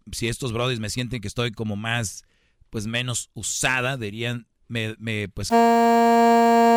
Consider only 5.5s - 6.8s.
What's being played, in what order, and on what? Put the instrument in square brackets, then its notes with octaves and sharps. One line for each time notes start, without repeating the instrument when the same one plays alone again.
[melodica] A#3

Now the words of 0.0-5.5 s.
si estos Brodis me sienten que estoy como más, pues menos usada, dirían, me, me pues